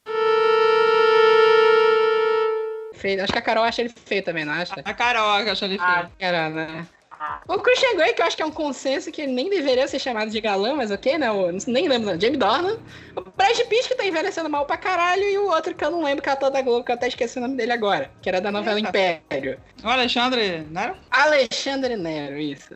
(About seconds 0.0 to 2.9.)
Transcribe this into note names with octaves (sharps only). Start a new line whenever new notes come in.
A4 A#4